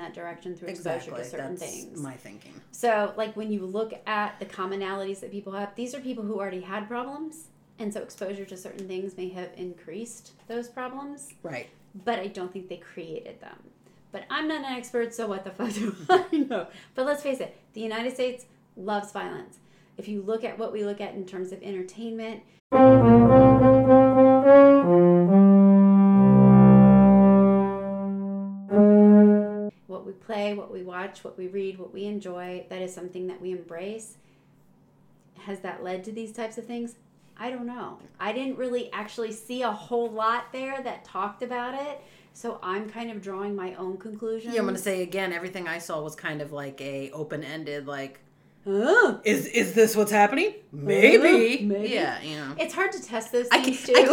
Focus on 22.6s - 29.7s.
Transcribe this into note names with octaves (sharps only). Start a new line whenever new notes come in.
C2 A#2 C4
A#3
C4
C4
C4
C4
C#4
F3
G3
C2 C3
G#3